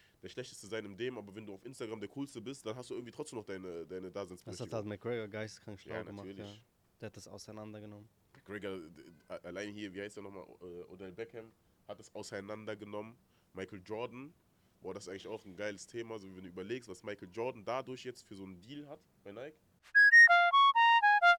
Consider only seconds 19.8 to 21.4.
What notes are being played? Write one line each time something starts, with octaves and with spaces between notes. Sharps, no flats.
G#6
A#6
F5
C#6
A#5
G#5
F5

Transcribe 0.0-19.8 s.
der Schlechteste sein in dem, aber wenn du auf Instagram der Coolste bist, dann hast du irgendwie trotzdem noch deine, deine Das Daseinsberechtigung. hat halt McGregor geisteskrank schlau Ja, gemacht. Ja. natürlich. Der hat das auseinandergenommen. McGregor, äh, allein hier, wie heißt er nochmal, äh, Odell Beckham, hat es auseinandergenommen. Michael Jordan, boah, das ist eigentlich auch ein geiles Thema, so wenn du überlegst, was Michael Jordan dadurch jetzt für so einen Deal hat bei Nike.